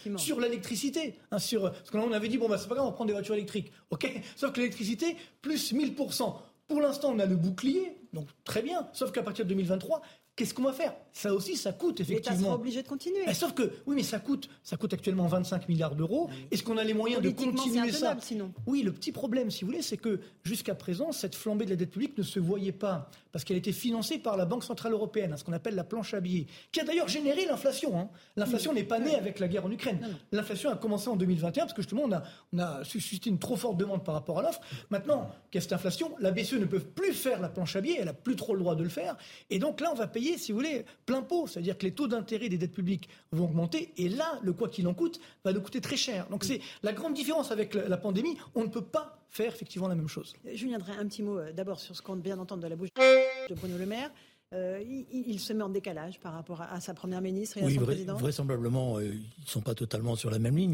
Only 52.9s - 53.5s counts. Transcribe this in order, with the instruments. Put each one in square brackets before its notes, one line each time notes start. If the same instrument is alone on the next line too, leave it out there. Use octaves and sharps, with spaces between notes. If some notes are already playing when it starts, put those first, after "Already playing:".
[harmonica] C4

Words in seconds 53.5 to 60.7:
de Bruno Le Maire. Euh, il, se met en décalage par rapport à, sa première ministre et à son président Vraisemblablement, euh, ils ne sont pas totalement sur la même ligne.